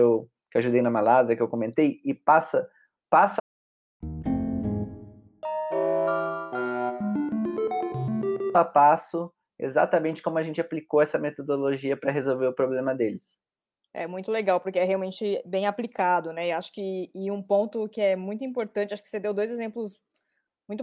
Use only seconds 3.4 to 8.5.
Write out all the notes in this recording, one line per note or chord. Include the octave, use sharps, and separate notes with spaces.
D#2
F#1 F2 A3 C4
E1 G#2 G#3
D#5 A#5
E3 G4 C#5 E5
D6 F6
B2 F#5 F6
G#3
D4
A3
F4
A4
F#5
F4
C3
A3
G4
G4